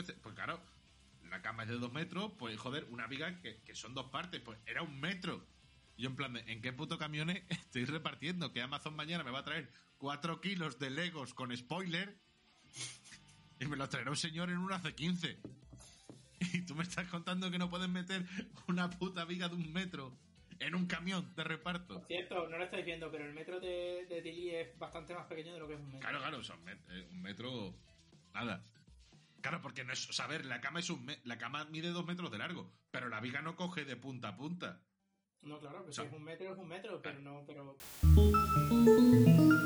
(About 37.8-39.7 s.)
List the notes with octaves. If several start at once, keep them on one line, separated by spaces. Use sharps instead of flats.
D#2
G#3
E6
D3
A#3
A4
B3
A#2
E3
D#4
F6